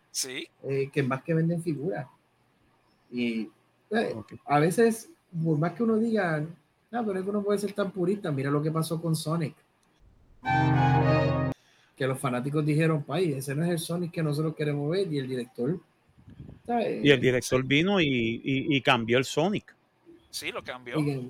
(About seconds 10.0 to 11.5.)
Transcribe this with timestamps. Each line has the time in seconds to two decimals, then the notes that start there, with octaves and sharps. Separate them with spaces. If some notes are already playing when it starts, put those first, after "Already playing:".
10.46 F2 C3 D#3 G5 A5
10.75 F#5 G#5
11.04 C#5 D#5